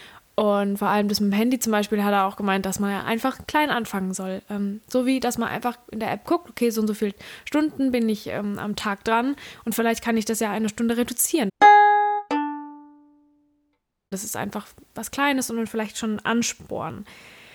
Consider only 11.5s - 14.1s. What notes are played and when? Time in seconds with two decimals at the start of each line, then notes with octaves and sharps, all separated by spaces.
11.62 G#4
12.31 D4